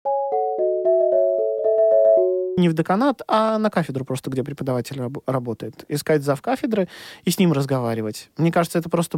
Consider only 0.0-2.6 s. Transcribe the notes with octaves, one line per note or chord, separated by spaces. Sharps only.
C#5 G#5
A4 F#5
F#4 D#5
F#4 E5
D#5
C#5 E5
A4
D#5
A4 E5
E5
C#5 E5
E5
F#4